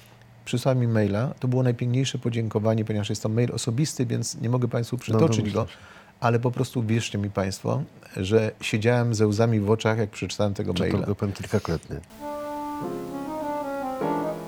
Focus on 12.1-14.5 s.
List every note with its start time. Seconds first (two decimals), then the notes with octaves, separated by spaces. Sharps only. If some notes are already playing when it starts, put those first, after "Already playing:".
Already playing: A3
12.20 D4
12.80 C#3 F3 G#3 C4 F4
13.11 C#4
13.26 D#4
13.40 D4
13.61 C#4
13.81 C4
14.01 E3 G#3 C#4 D4 F4 A#4
14.21 D#4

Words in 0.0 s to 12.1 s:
przysłałem mi maila. To było najpiękniejsze podziękowanie, ponieważ jest to mail osobisty, więc nie mogę Państwu przytoczyć domyślam go. Ale po prostu wierzcie mi Państwo, że siedziałem ze łzami w oczach, jak przeczytałem tego Czytał maila. go pan kilkakrotnie.